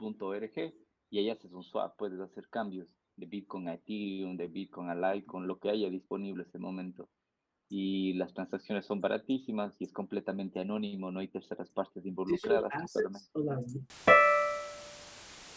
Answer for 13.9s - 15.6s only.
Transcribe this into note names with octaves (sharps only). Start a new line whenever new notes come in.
D5 E5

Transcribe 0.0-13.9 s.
y ahí haces un swap, puedes hacer cambios de Bitcoin a Ethereum, de Bitcoin a Litecoin, lo que haya disponible en ese momento y las transacciones son baratísimas y es completamente anónimo, no hay terceras partes involucradas.